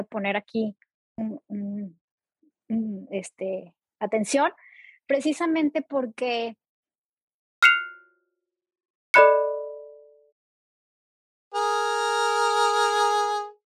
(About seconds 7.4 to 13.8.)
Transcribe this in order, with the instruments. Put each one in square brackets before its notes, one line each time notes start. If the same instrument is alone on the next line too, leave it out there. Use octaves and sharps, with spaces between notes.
[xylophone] F6 F#6 C7 C#7 E7 F7
A4 D5 D#5 B5 F#6 C#7
[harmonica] G#4 A#4